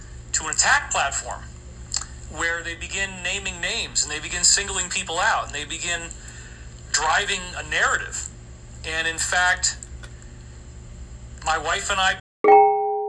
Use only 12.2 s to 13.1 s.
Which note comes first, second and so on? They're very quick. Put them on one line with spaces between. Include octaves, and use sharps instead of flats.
G#4 G5 A#5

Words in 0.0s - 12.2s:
to an attack platform where they begin naming names and they begin singling people out and they begin driving a narrative. And in fact, my wife and I